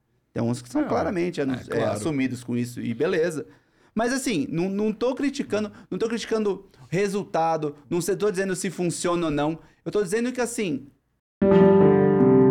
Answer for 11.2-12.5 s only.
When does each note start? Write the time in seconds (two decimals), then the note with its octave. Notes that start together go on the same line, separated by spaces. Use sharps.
11.42 G3
11.51 F3
11.61 G3
11.81 D3
12.20 C3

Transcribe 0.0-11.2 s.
Tem uns que são É, claramente é, é, claro. assumidos com isso e beleza. Mas assim, não, não tô criticando, não tô criticando resultado, não sei, tô dizendo se funciona ou não. Eu tô dizendo que assim,